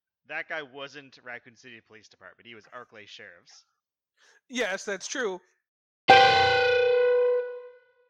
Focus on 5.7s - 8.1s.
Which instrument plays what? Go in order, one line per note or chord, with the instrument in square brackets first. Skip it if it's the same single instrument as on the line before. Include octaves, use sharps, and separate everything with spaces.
[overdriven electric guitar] B4 C5 [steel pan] G5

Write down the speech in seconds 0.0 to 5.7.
that guy wasn't Raccoon City Police Department. He was Arklay Sheriff's. Yes, that's true.